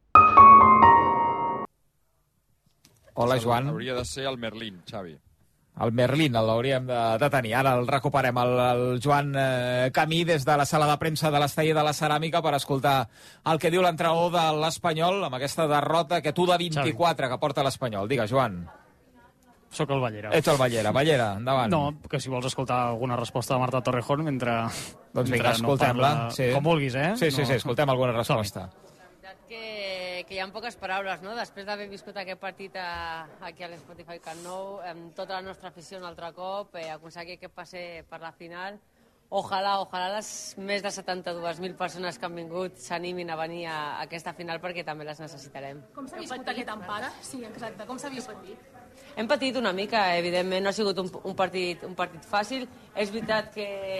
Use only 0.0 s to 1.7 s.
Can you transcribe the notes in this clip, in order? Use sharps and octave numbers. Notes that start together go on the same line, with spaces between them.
D#6
C#6
C6
A#5